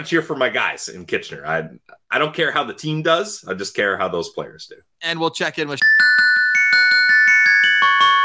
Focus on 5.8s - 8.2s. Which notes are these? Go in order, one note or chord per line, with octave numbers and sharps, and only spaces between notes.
A6
F#6
F#6
F#6
C#7
F#6
F#6
A6
C#7
G#6
F#7
C#6
C#6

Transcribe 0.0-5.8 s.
to cheer for my guys in Kitchener. I I don't care how the team does. I just care how those players do. And we'll check in with